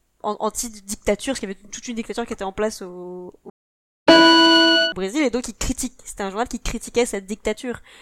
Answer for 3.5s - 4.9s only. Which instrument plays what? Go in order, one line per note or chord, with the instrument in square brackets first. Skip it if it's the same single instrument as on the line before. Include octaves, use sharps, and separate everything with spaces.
[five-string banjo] E4 [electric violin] F#6